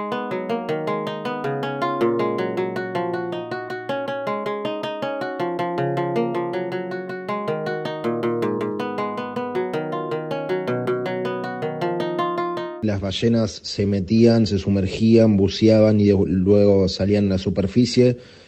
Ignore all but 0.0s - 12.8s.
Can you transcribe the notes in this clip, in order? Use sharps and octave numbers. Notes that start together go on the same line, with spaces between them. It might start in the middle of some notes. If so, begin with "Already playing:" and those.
Already playing: G#3 D#4
B3
F#3
A#3
D#3
G#3
D#4
B3
C#3
C#4
F4
A#2
G#3
F#3
F#3
F#4
F3
F#4
D#4
F#4
F#4
C#4
C#4
G#3
G#3
D#4
D#4
C#4
F#4
F3
F3
C#3
F3
A#3
F3
F#3
F#3
F#4
F#4
G#3
D#3
F#4
D#4
A#2
A#2
G#2
G#2
B3
G#3
B3
B3
F#3
D#3
F4
D#3
C#4
F#3
B2
B2
F#3
B3
F#4
D#3
F3
D#4
F4
F4
D#4